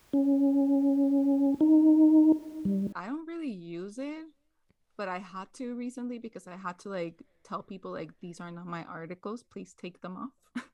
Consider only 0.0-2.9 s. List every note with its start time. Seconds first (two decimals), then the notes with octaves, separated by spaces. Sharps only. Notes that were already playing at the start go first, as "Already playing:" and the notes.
0.13 C#4
1.61 D#4
2.65 G3